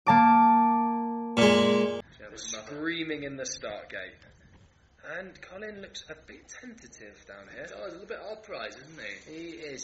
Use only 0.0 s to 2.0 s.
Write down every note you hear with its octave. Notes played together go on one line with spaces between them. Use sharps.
A#3 A5 D6
A#2 G#3